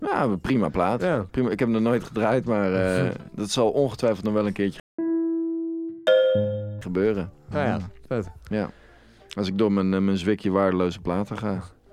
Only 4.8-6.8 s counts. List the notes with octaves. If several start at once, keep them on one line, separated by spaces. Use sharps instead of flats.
E4
C5 D#5
G#2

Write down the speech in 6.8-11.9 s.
gebeuren. Nou ja, vet. Ja. Als ik door mijn, eh, mijn zwikje waardeloze platen ga.